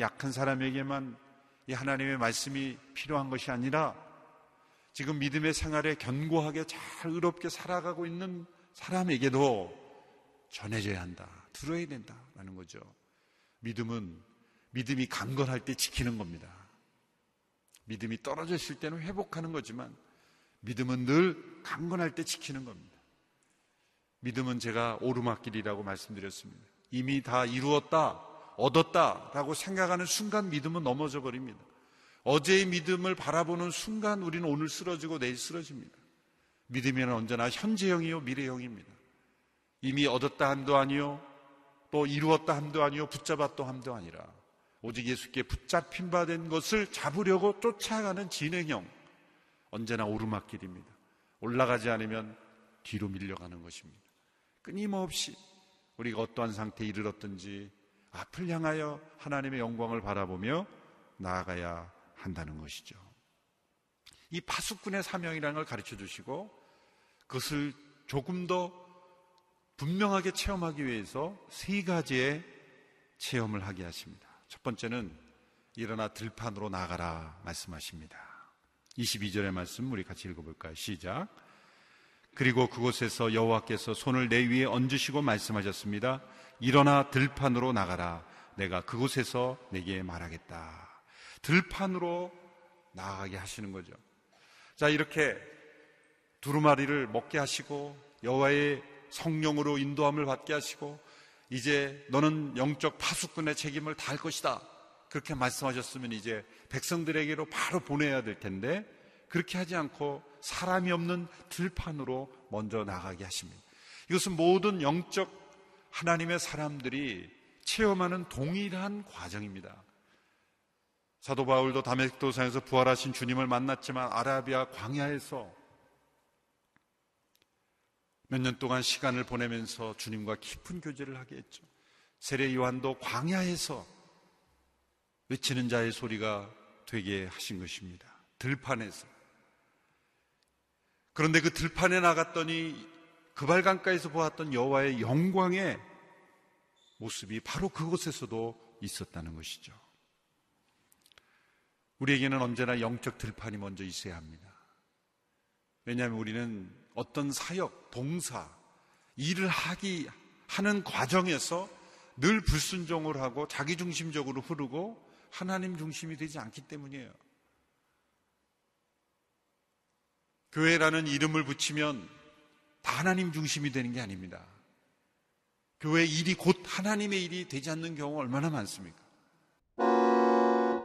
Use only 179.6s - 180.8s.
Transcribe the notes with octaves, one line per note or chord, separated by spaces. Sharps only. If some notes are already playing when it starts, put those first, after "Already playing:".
A#3 C#4 F4 F#4 B4